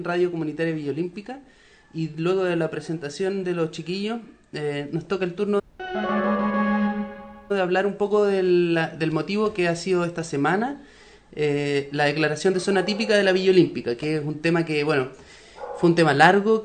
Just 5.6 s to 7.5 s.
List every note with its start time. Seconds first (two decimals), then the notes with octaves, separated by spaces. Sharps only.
5.80 F#4 F#5
5.94 G#3 E5
6.04 C#5
6.09 G#3 D5
6.24 G#3 B4
6.39 G#3 C#5
6.54 G#3 C#5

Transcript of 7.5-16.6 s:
de hablar un poco del, del motivo que ha sido esta semana eh, la declaración de zona típica de la Villa Olímpica, que es un tema que, bueno, fue un tema largo